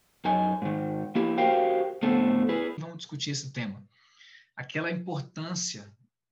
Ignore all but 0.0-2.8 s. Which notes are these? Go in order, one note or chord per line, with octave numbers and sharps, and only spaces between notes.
F#2 D#4 G#5
G#2 D#3
A#3 E4 G4
F#4 G4 A#4 C5 F5 G5
A2 D3 A3 B3 C4 A4
E4 G#4 B4